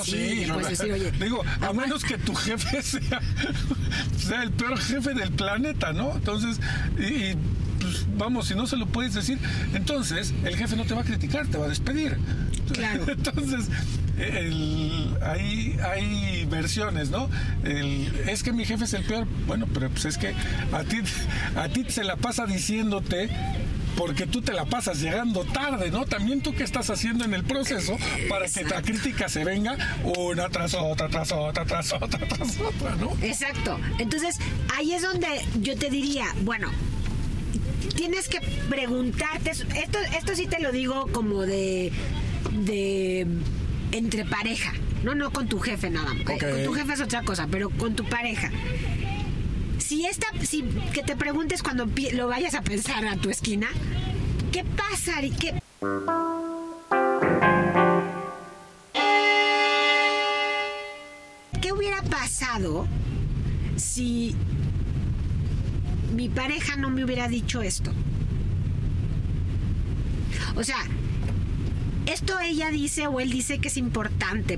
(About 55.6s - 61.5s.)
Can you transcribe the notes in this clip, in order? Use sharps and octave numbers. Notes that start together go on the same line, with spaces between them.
G2
E4
C4 F4 G4
E2 G2 B2 D3 F3
G1 F3 G#3 C5 G#5
F3 D4 F#4 G4
D4 G#4